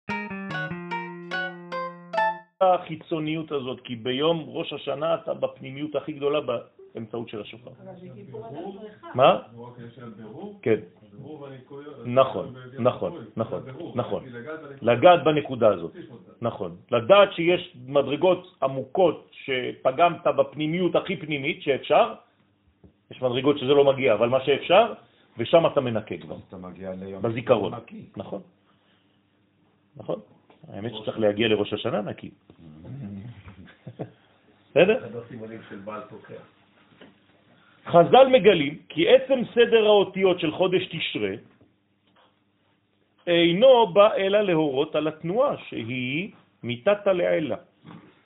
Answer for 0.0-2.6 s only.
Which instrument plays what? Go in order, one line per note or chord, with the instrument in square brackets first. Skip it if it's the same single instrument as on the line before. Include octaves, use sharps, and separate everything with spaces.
[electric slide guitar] G#3 [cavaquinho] A#4
[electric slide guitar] G3
[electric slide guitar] D#3 [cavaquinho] C#5 F#5
[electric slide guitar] F3
[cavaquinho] A#4
C#5 F#5
C5
E5 A5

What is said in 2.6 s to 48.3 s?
החיצוניות הזאת, כי ביום ראש השנה אתה בפנימיות הכי גדולה באמצעות של השופר. מה? כן. נכון, נכון, נכון, נכון. לגעת בנקודה הזאת. נכון. לדעת שיש מדרגות עמוקות שפגמת בפנימיות הכי פנימית שאפשר, יש מדרגות שזה לא מגיע, אבל מה שאפשר, ושם אתה מנקה כבר. אתה מגיע ליום בזיכרון. נכון. נכון. האמת שצריך להגיע לראש השנה נקי. בסדר? חז"ל מגלים כי עצם סדר האותיות של חודש תשרה אינו בא אלא להורות על התנועה שהיא מיטת לעילה.